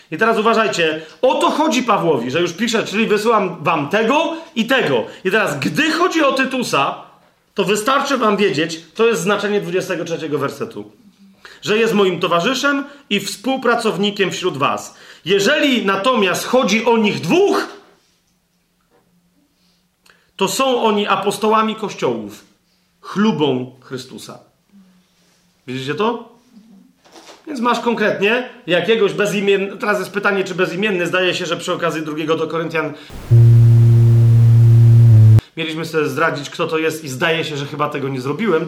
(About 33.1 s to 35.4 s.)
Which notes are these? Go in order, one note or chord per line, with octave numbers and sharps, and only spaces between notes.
A#2
A2